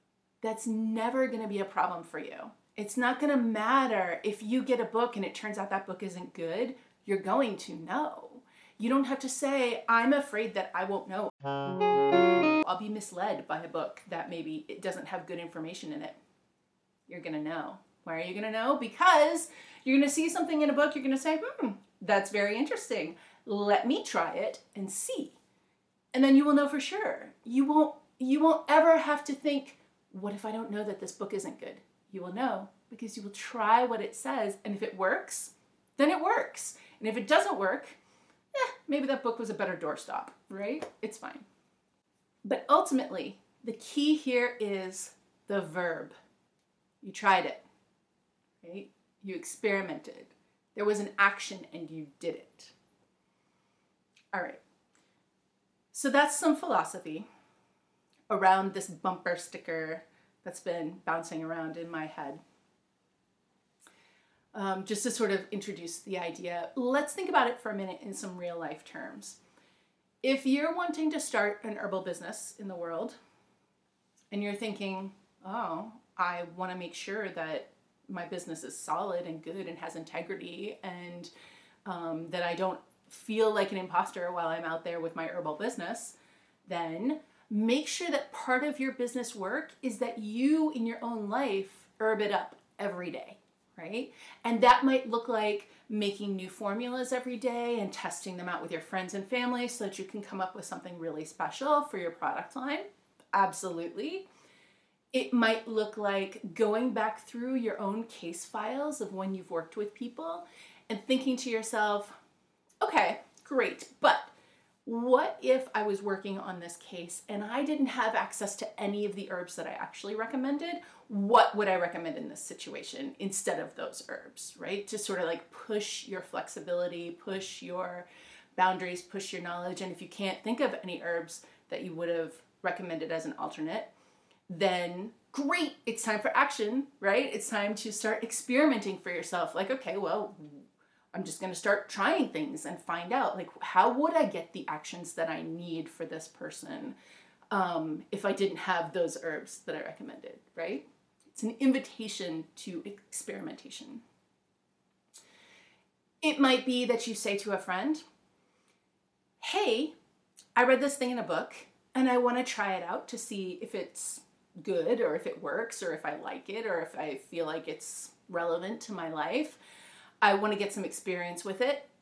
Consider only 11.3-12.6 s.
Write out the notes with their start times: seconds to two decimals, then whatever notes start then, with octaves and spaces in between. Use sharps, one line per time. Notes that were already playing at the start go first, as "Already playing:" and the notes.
11.42 C#3
11.65 F#3
11.80 G#4
11.88 C#3
12.11 F#3 F4
12.33 C#3
12.41 D#4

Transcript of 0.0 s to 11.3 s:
that's never going to be a problem for you. It's not going to matter if you get a book and it turns out that book isn't good. You're going to know. You don't have to say, I'm afraid that I won't know.